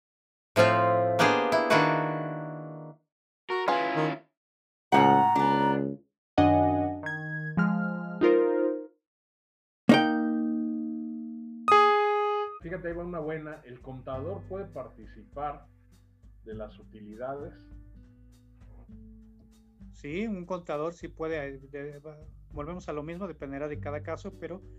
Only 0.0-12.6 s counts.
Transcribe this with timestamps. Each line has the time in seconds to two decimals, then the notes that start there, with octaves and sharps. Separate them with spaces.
0.56 A2 F3 C4 F4 E5
1.19 A#3 B3 D4 G4 G#4 C5
1.52 E4
1.70 D#3 A#3 D4 E4 F#4 B4
3.50 F#4 A#4
3.68 C#4 E4 F4 G#4 B4
3.95 D#3
4.92 C#2 A2 G#3 F#5 A#5
5.35 C#2 B3 D4
6.37 F#2 D#3 D4 D#5 F#5 G#5
7.03 D#3 G#6
7.57 F3 G#3 F6
8.21 D#4 F4 A#4 C5
9.89 A#3 D#4 G5
11.68 G#4 D#6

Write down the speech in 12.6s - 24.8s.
Fíjate, ahí va una buena. El contador puede participar de las utilidades. Sí, un contador sí puede, volvemos a lo mismo, dependerá de cada caso, pero